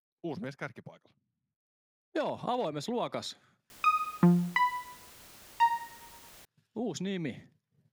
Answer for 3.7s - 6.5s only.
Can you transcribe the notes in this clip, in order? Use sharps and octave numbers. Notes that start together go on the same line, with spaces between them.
D#6
F3
B5
A#5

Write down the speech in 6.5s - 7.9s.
Uusi nimi.